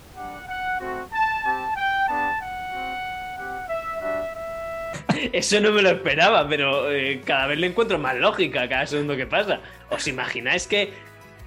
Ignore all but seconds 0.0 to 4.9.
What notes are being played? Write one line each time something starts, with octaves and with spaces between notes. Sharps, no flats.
G3 D4 G4 F#5
F#5
A3 C4 F#4
A5
C4 G4 A5
G5
B3 D4 G4 A5
F#5
C4 F#4
C4 G4 F#5
E5
G3 D4 F#4 E5
E5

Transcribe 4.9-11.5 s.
eso no me lo esperaba, pero eh, cada vez le encuentro más lógica cada segundo que pasa. ¿Os imagináis que,